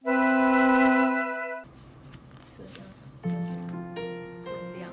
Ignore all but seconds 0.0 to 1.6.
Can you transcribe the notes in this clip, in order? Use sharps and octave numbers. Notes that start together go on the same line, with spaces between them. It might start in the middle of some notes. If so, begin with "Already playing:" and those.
C4 B4 E5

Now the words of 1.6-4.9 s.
这叫什么？分量。